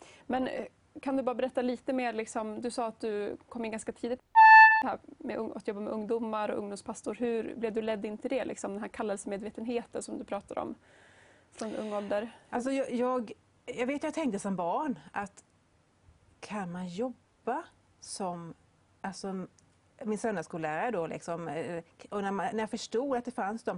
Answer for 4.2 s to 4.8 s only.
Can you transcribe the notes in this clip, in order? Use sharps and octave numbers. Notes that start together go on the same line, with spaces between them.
A5